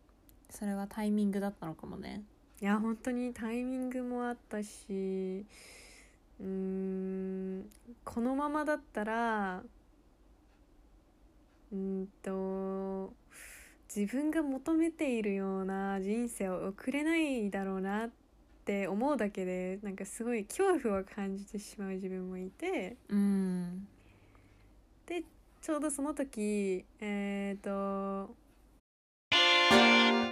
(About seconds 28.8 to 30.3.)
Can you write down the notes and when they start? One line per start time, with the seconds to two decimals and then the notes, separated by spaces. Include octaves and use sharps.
29.32 D4 F4 C5
29.71 A#3 G4 D5 F#5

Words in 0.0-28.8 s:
それはタイミングだったのかもね。いや本当にタイミングもあったしうーんこのままだったらうーんと自分が求めているような人生を送れないだろうなって思うだけでなんかすごい恐怖を感じてしまう自分もいて。うん。でちょうどその時えっ、と、